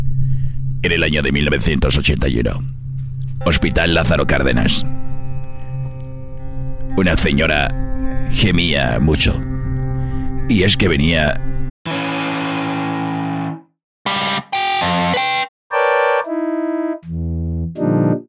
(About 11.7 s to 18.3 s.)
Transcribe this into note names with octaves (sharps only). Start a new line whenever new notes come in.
E3 C#4
C#2 G3
F#4 G5
F2
B4 G5
A#4 B4 C#5 D5 G5 A5
D#4 E4
E2
A#2 D3 F3 G3 D4 D#4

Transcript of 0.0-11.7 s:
En el año de 1981. Hospital Lázaro Cárdenas. Una señora gemía mucho. Y es que venía